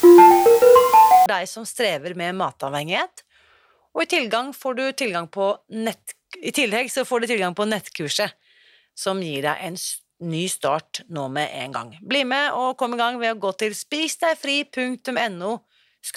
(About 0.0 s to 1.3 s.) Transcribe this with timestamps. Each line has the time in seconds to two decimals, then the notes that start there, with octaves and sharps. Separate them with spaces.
0.03 F4
0.18 A5
0.31 G5
0.46 A#4
0.62 B4
0.76 C6
0.94 A5
1.11 F#5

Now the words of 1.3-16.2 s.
deg som strever med matavhengighet, og i, får du på nett, i tillegg så får du tilgang på nettkurset, som gir deg en ny start nå med en gang. Bli med og kom i gang ved å gå til spisdegfri.no